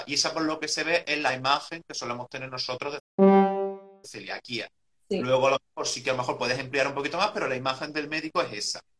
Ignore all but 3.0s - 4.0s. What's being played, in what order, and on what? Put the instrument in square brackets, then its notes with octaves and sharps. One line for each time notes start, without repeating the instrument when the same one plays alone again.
[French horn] G3